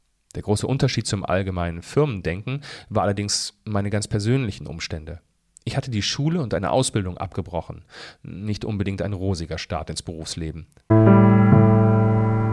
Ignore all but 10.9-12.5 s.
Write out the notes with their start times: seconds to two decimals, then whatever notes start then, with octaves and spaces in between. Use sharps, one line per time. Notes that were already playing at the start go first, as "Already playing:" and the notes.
Already playing: A2 E4
11.06 G3
11.52 A2